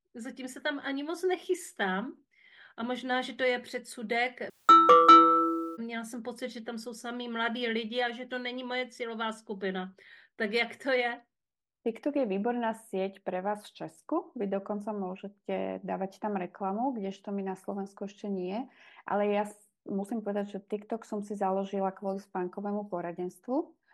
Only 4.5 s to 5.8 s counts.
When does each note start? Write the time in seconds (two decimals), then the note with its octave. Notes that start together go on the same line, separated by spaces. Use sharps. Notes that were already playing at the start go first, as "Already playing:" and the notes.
4.69 E4 E6
4.89 B4 D6
5.09 E4 E6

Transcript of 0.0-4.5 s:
Zatím se tam ani moc nechystám. A možná, že to je předsudek.